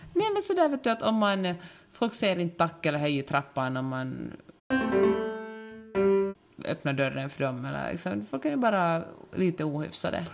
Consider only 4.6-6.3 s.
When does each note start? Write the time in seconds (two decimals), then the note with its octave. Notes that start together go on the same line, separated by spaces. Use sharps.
4.70 C4
4.81 A3
4.92 G3
5.03 A3
5.95 G3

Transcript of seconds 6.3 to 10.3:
öppnar dörren för dem. Eller, liksom, folk är ju bara lite ohyfsade.